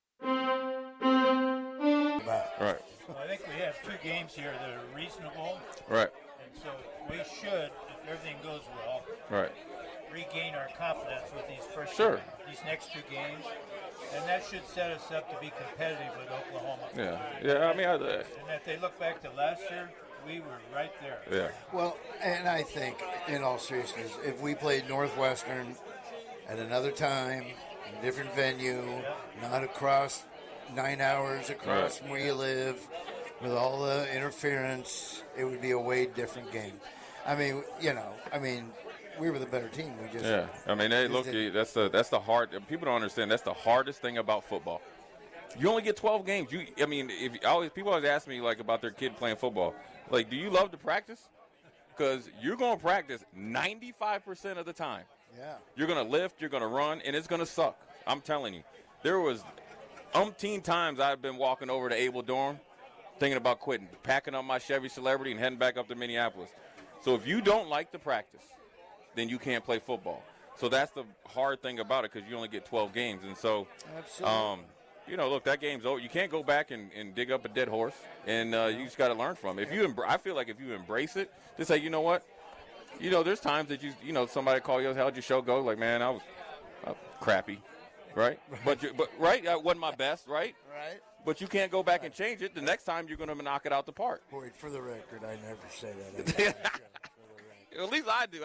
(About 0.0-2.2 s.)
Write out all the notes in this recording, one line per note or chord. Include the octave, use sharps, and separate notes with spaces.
C4
C4
D4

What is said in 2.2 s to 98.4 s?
about. Right, Well, I think we have two games here that are reasonable, right, and so we should, if everything goes well, right. regain our confidence with these first Sure. these next two games, and that should set us up to be competitive with Oklahoma. Yeah, yeah. I mean, I, uh, And if they look back to last year, we were right there. yeah, Well, and I think, in all seriousness, if we played Northwestern at another time, a different venue, not across nine hours across Right. from where you live, with all the interference, it would be a way different game. I mean, you know, I mean, we were the better team. We just Yeah, I mean, hey, look, that's the that's the hard. People don't understand. That's the hardest thing about football. You only get 12 games. You, I mean, if I always people always ask me like about their kid playing football. Like, do you love to practice? Because you're going to practice 95 percent of the time. yeah. You're going to lift, you're going to run, and it's going to suck. I'm telling you. There was umpteen times I've been walking over to Abel Dorm thinking about quitting, packing up my Chevy Celebrity and heading back up to Minneapolis. So if you don't like the practice, then you can't play football. So that's the hard thing about it because you only get 12 games. And so, um, you know, look, that game's over. You can't go back and, and dig up a dead horse, and uh, you just got to learn from it. If you, embr- I feel like if you embrace it, to say, you know what, you know, there's times that you, you know, somebody call you, how'd your show go? Like, man, I was uh, crappy, right? But, you, but right, I wasn't my best, right? Right. But you can't go back and change it. The next time you're going to knock it out the park. Boyd, for the record, I never say that. At least I do.